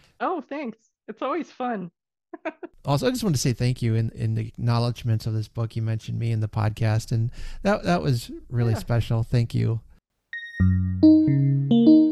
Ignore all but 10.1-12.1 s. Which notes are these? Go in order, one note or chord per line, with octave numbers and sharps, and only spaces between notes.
A#6
F#2
D#4
C#3
A#3
D#4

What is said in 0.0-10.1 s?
Oh, thanks. It's always fun. Also, I just want to say thank you in in the acknowledgments of this book. You mentioned me in the podcast, and that that was really Yeah. special. Thank you.